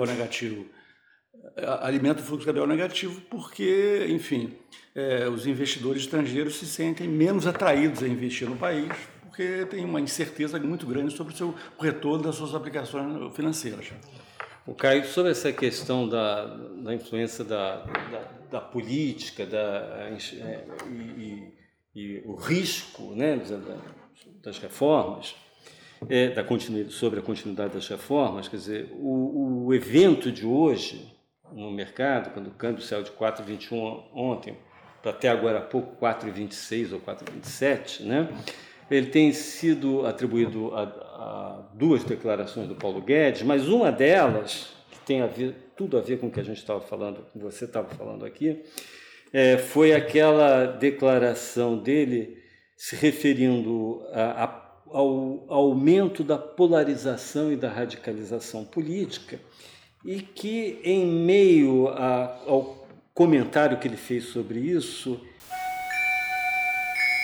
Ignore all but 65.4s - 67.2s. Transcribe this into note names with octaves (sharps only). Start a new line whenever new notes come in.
F#5
A6 D7
A6 C7 C#7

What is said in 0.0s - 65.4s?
negativo. Alimenta o fluxo cambial negativo porque, enfim, é, os investidores estrangeiros se sentem menos atraídos a investir no país porque tem uma incerteza muito grande sobre o, seu, retorno das suas aplicações financeiras. O Caio, sobre essa questão da, da influência da, da, da política da, é, e, e, e, o risco né, das reformas, é, da continuidade, sobre a continuidade das reformas, quer dizer, o, o evento de hoje no mercado, quando o câmbio saiu de 4,21 ontem para até agora há pouco 4,26 ou 4,27, né? Ele tem sido atribuído a, a, duas declarações do Paulo Guedes, mas uma delas, que tem a ver, tudo a ver com o que a gente estava falando, com você estava falando aqui, é, foi aquela declaração dele se referindo a, a, ao aumento da polarização e da radicalização política, e que, em meio ao comentário que ele fez sobre isso,